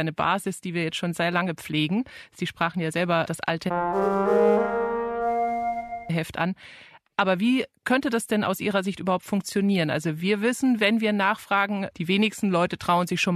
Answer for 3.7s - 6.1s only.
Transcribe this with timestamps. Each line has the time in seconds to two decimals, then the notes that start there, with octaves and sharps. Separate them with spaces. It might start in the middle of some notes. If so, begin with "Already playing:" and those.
Already playing: F3
3.93 G3 G4
4.01 G#4
4.10 G4
4.25 G#3 A#4
4.58 A#3
5.22 F5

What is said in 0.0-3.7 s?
eine Basis, die wir jetzt schon sehr lange pflegen. Sie sprachen ja selber das alte